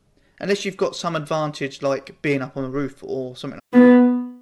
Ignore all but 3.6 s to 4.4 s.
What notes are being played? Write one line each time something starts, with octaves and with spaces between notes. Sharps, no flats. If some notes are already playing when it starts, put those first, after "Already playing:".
B3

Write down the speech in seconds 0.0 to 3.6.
unless you've got some advantage like being up on the roof or something